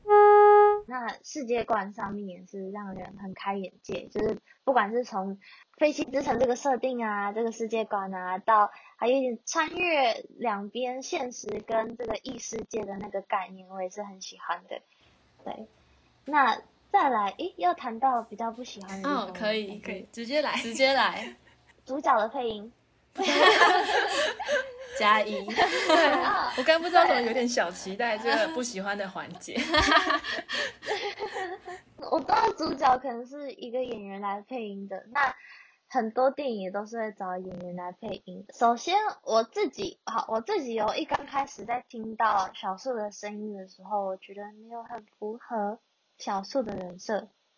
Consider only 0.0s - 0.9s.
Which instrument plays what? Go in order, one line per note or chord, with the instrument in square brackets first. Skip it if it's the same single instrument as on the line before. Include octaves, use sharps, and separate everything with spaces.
[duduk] G#4